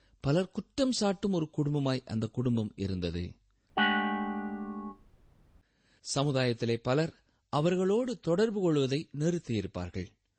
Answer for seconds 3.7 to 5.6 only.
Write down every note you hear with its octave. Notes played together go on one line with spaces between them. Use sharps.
G#3 A3 D4 G4 F#5